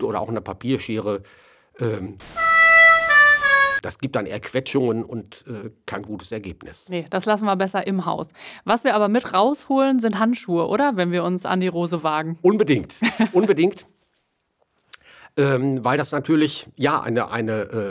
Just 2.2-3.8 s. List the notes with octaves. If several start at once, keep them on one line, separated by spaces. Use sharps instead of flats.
E5
D5
C#5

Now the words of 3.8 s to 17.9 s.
das gibt dann eher Quetschungen und äh, kein gutes Ergebnis. Nee, das lassen wir besser im Haus. Was wir aber mit rausholen, sind Handschuhe, oder? Wenn wir uns an die Rose wagen. Unbedingt. Unbedingt ähm, weil das natürlich ja eine, eine äh,